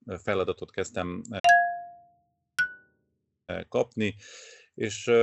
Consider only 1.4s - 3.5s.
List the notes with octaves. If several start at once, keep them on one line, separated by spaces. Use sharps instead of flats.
F5 G#6
F#6